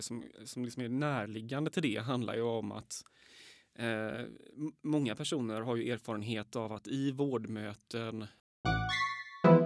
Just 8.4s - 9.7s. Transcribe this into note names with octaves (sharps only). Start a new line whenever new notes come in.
A1 F#5 D6
C#6 A6 B6 C7
E3 F3 G#3 B3 E4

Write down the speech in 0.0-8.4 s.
som, som liksom är närliggande till det handlar ju om att Eh, många personer har ju erfarenhet av att i vårdmöten